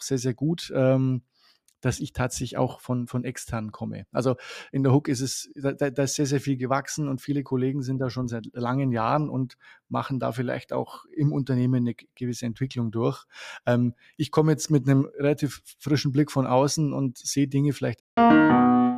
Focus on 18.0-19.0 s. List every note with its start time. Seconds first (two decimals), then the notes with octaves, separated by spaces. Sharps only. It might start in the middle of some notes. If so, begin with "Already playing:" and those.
18.17 A#3
18.30 D#3
18.50 B2